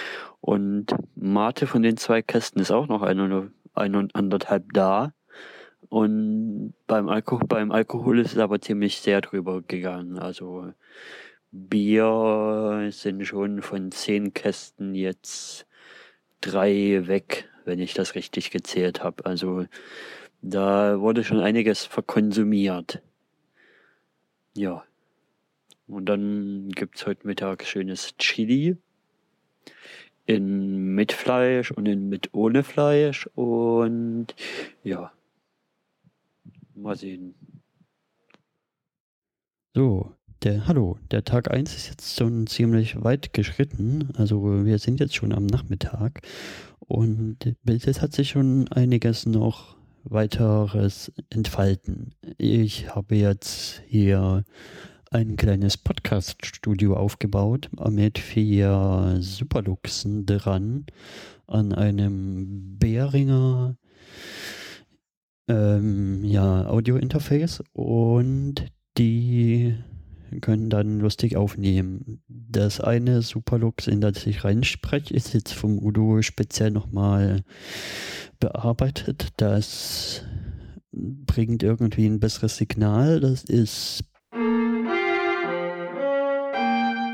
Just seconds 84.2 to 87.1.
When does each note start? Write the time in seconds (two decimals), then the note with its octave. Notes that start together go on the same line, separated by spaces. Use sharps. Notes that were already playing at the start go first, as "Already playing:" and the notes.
84.33 A#3 A4
84.86 F4 G4
85.47 F3
85.96 C#4
86.53 A#3 G5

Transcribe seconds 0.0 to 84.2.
Und Mate von den zwei Kästen ist auch noch ein, ein und anderthalb da. Und beim Alkohol, beim Alkohol ist es aber ziemlich sehr drüber gegangen. Also Bier sind schon von zehn Kästen jetzt drei weg wenn ich das richtig gezählt habe. Also da wurde schon einiges verkonsumiert. Ja. Und dann gibt's heute Mittag schönes Chili. In mit Fleisch und in mit ohne Fleisch. Und ja. Mal sehen. So, der, hallo, der Tag 1 ist jetzt schon ziemlich weit geschritten. Also wir sind jetzt schon am Nachmittag und es hat sich schon einiges noch weiteres entfalten. Ich habe jetzt hier ein kleines Podcast-Studio aufgebaut mit vier Superluxen dran an einem Behringer ähm, ja, Audio-Interface und die können dann lustig aufnehmen. Das eine Superlux, in das ich reinspreche, ist jetzt vom Udo speziell nochmal bearbeitet. Das bringt irgendwie ein besseres Signal. Das ist